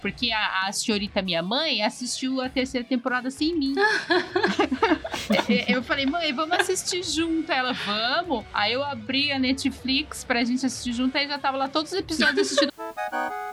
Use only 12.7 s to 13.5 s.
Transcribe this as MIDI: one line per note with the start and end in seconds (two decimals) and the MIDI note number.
12.78 12.90 64
12.78 12.90 69
12.97 13.07 75
12.97 13.07 78
12.97 13.07 80
12.97 13.07 87
13.12 13.28 59
13.12 13.28 63
13.12 13.28 73
13.12 13.28 79
13.12 13.28 90
13.29 13.50 68
13.29 13.50 78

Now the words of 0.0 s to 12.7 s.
Porque a, a senhorita minha mãe assistiu a terceira temporada sem mim. É, eu falei, mãe, vamos assistir junto. Ela, vamos. Aí eu abri a Netflix pra gente assistir junto, aí já tava lá todos os episódios assistindo.